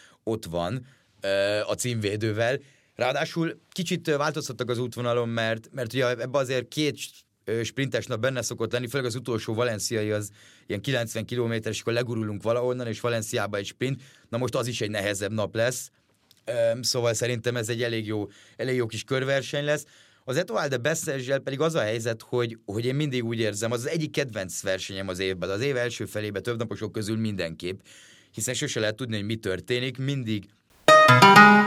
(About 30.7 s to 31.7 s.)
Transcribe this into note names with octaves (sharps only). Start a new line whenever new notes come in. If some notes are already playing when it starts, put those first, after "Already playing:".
D#5
B2
G3
G#3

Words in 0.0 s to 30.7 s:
ott van e, a címvédővel. Ráadásul kicsit változtattak az útvonalon, mert, mert ugye ebbe azért két sprintes nap benne szokott lenni, főleg az utolsó valenciai az ilyen 90 km, és akkor legurulunk valahonnan, és Valenciába egy sprint. Na most az is egy nehezebb nap lesz, szóval szerintem ez egy elég jó, elég jó kis körverseny lesz. Az Etoile de Bessergel pedig az a helyzet, hogy, hogy én mindig úgy érzem, az az egyik kedvenc versenyem az évben, az év első felébe több naposok közül mindenképp, hiszen sose lehet tudni, hogy mi történik, mindig